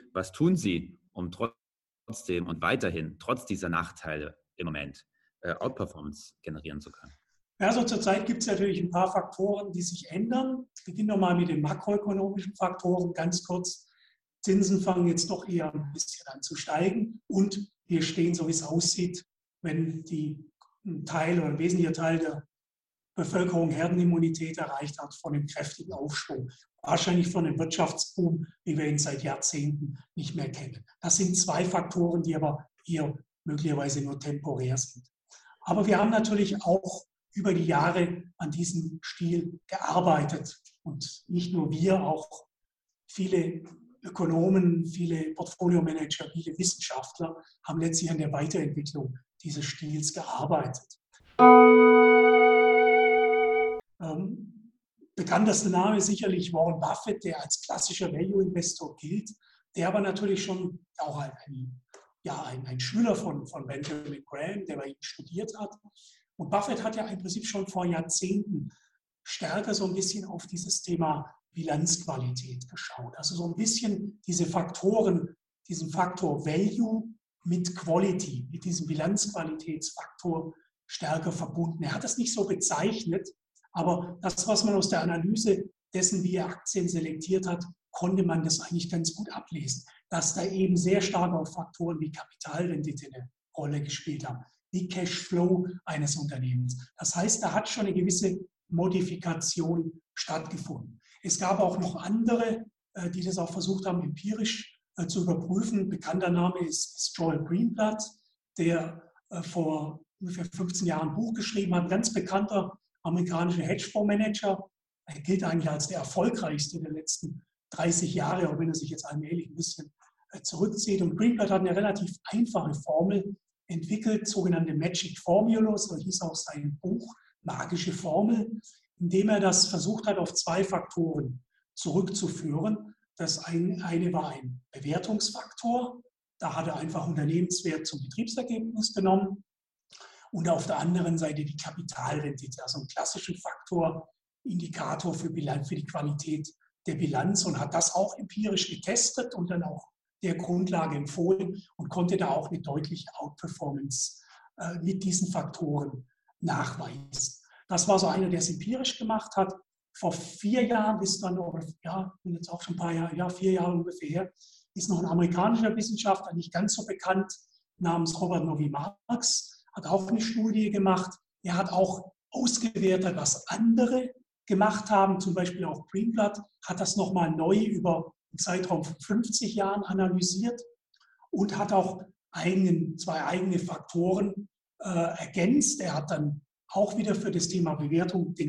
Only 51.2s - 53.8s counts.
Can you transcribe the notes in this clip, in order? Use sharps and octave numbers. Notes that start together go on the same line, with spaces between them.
B3 A4 F#5